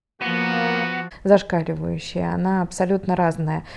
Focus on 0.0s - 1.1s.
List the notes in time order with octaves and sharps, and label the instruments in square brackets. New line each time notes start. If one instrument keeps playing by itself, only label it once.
[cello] F3 [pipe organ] A#3 [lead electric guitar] B3 [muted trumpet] F#4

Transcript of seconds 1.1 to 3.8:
зашкаливающая, она абсолютно разная.